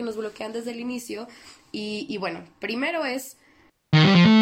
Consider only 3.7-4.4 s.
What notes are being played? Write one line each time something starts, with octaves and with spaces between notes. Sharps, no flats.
D#3
G3
F3
A3